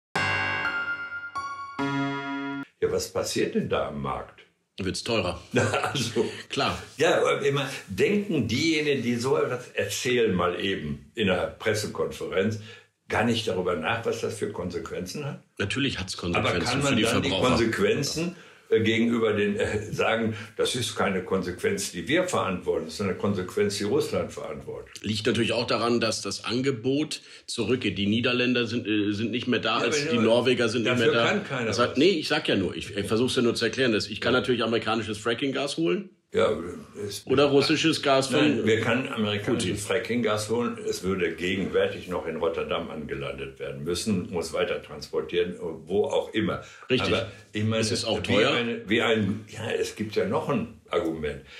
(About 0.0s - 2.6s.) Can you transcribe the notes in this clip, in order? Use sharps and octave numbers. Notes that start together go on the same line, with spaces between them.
G1
F6
C#6
C#3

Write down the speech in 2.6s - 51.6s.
ja, was passiert denn da am Markt? Wird's teurer. also, klar. Ja, immer denken diejenigen, die so etwas erzählen, mal eben in einer Pressekonferenz, gar nicht darüber nach, was das für Konsequenzen hat? Natürlich hat's Konsequenzen Aber kann man für die dann die Konsequenzen gegenüber den äh, sagen, das ist keine Konsequenz, die wir verantworten, das ist eine Konsequenz, die Russland verantwortet. Liegt natürlich auch daran, dass das Angebot zurückgeht. Die Niederländer sind, äh, sind nicht mehr da, ja, als die Norweger sind nicht mehr da. Kann keiner das heißt, nee, ich sag ja nur, ich, ich versuche es ja nur zu erklären, dass ich kann natürlich amerikanisches Fracking-Gas holen. Ja, Oder russisches Gas von. Nein, wir können amerikanisches Fracking-Gas holen. Es würde gegenwärtig noch in Rotterdam angelandet werden müssen, muss weiter transportieren, wo auch immer. Richtig. Aber ich meine, es ist auch wie teuer. Eine, wie ein, ja, es gibt ja noch ein Argument.